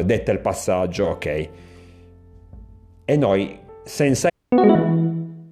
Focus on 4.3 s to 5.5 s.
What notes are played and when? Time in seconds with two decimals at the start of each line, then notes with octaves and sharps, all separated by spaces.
4.52 B3
4.58 F#4
4.64 G#3
4.69 E4
4.75 E3